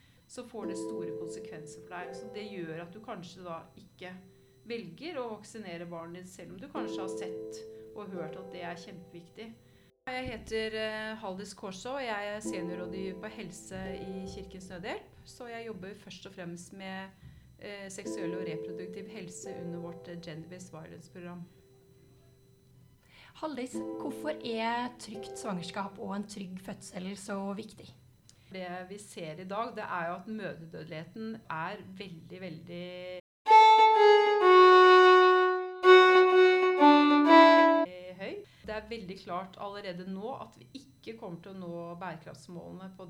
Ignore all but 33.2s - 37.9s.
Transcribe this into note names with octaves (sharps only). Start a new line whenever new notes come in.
A4
G#4
F#4
F#4
F#4
D4
E4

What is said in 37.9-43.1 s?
høy. Det er veldig klart allerede nå at vi ikke kommer til å nå bærekraftsmålene på